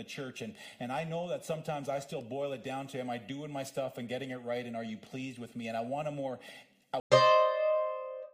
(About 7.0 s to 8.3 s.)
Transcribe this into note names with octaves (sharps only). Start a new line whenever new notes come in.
C5 D5 D#5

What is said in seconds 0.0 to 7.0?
church, and, and I know that sometimes I still boil it down to, am I doing my stuff and getting it right? And are you pleased with me? And I want a more I